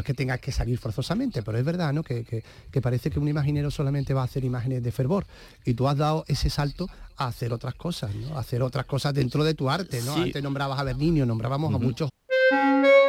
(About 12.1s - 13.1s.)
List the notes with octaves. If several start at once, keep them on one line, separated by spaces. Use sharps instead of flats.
C5
C#4
C#5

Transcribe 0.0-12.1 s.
es que tengas que salir forzosamente, pero es verdad, ¿no? Que, que- que parece que un imaginero solamente va a hacer imágenes de fervor. Y tú has dado ese salto a hacer otras cosas, ¿no? A hacer otras cosas dentro de tu arte, ¿no? Sí. Antes nombrabas a Bernini, nombrábamos a muchos